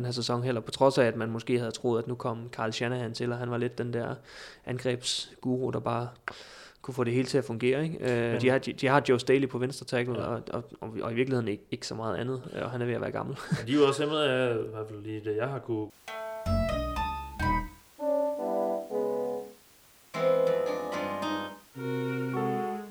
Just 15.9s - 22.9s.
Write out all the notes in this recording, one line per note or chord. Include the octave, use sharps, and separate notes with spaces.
A3
F1 A#3 E5
B1 D3 D#5
C#2 E4 A5 D#6
D#1 D#4 B5
C#4 D4
G3 B3 D4 E4
C#3 G#3 B3
E3 G#3 B3 C4 E4
F2
G#3 D4 G#4
G2 G#3 F4 D#5 B5
D#4
C3 F#4 A#4
G#3 F#4 A4 C#6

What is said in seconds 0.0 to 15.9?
her sæson heller, på trods af, at man måske havde troet, at nu kom Carl Shanahan til, og han var lidt den der angrebsguru, der bare kunne få det hele til at fungere. Ikke? Øh, Men, de, har, de, de har Joe Staley på venstre tackle, ja. og, og, og, og, i virkeligheden ikke, ikke så meget andet, og han er ved at være gammel. Men de er jo også hæmmet af, i hvert fald lige det, jeg har kunne,